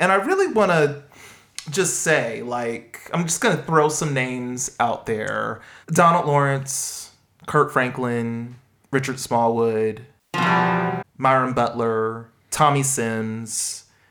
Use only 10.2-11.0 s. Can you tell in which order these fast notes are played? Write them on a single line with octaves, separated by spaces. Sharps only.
F3 B2 E2 G3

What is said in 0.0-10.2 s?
And I really want to just say, like, I'm just going to throw some names out there Donald Lawrence, Kirk Franklin, Richard Smallwood,